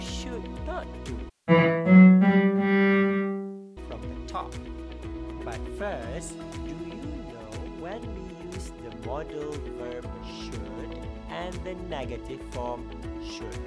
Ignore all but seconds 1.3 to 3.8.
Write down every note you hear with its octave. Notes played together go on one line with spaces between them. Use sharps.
E3
F#3
G3
G3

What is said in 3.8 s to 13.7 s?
from the top. But first, do you know when we use the modal verb should and the negative form should